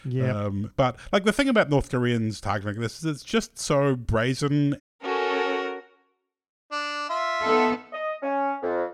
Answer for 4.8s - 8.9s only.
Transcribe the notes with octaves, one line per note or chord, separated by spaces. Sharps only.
C#4 F#4 A4 A#4
D4
F4 E5
B3 D#4 A4
D#5
C#4
F2